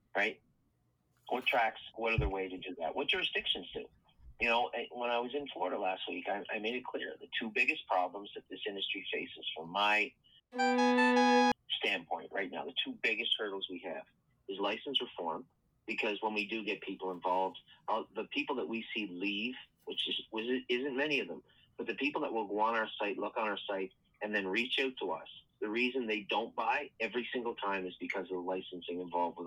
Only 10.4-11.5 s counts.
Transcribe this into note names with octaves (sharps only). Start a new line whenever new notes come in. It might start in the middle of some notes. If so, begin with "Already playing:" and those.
B3 G5
G#5
A5
G#5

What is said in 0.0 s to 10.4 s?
right? What tracks? What other way to do that? What jurisdictions do? You know, when I was in Florida last week, I, I made it clear the two biggest problems that this industry faces, from my